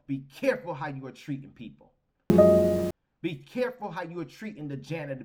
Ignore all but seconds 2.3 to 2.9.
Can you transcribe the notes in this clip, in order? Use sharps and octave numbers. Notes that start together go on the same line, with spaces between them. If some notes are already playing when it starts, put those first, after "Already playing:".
Already playing: F#2 F3 G#3
D#5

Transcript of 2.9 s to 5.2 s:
Be careful how you are treating the janitor.